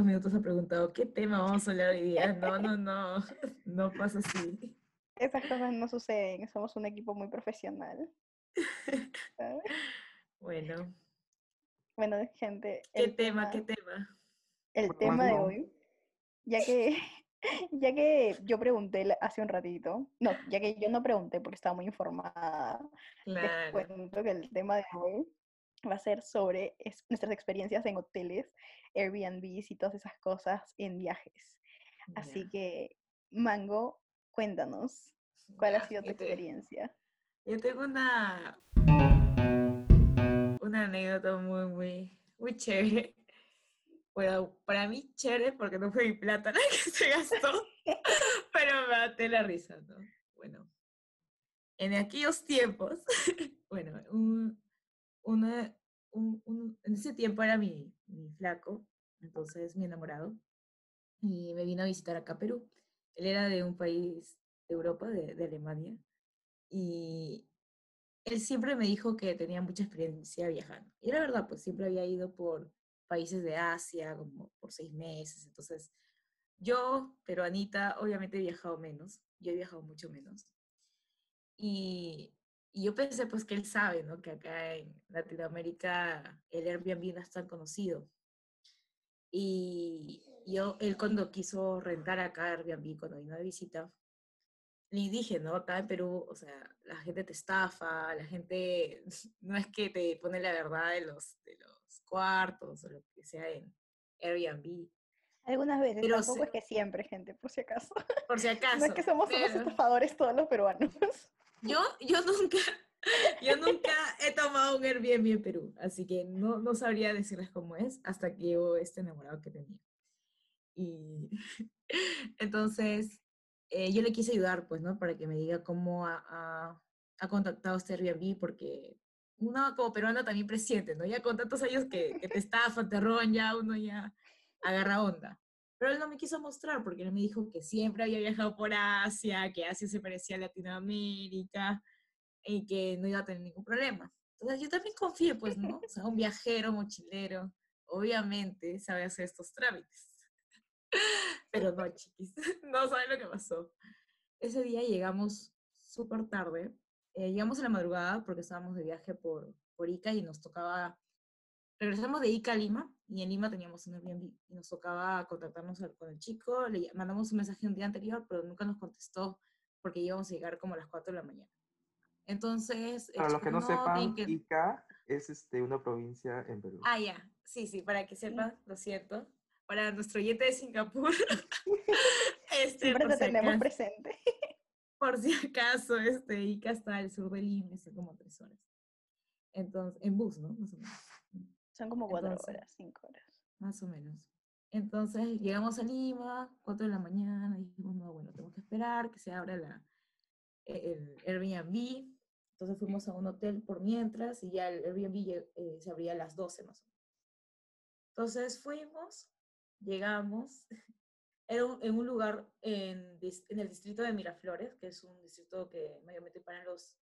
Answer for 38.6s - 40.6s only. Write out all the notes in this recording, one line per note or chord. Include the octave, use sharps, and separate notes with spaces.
D#3
D3
C#3
C3
B2
C3
B2